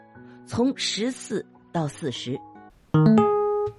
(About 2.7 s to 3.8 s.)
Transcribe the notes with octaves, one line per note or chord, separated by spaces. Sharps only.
D#3
A3
G#4